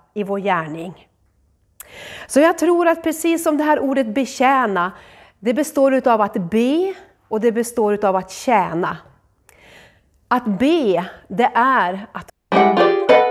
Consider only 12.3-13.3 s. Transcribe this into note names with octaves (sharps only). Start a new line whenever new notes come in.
G3 G#3 E4 F#5
F4 G4 G#4 D5
A4 B4 D#5 F5 F#5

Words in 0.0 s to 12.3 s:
i vår gärning. Så jag tror att precis som det här ordet betjäna, det består av att be och det består av att tjäna. Att be, det är att